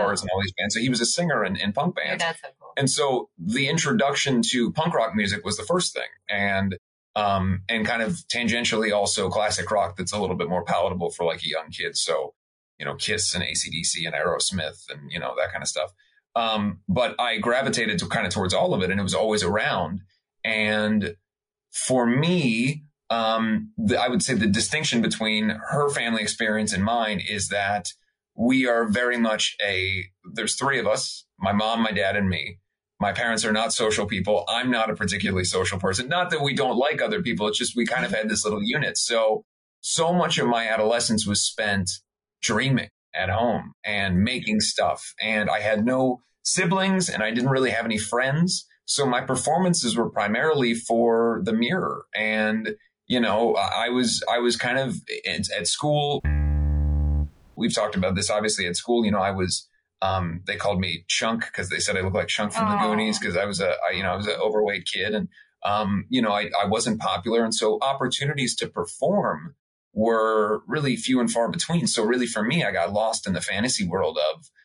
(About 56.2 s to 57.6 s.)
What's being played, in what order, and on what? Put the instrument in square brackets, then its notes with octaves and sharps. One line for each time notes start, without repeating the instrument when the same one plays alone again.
[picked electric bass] D2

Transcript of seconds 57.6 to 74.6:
We've talked about this obviously at school. You know, I was, um, they called me Chunk because they said I looked like Chunk from Aww. the Goonies because I was a, I, you know, I was an overweight kid and, um, you know, I, I wasn't popular. And so opportunities to perform were really few and far between. So really for me, I got lost in the fantasy world of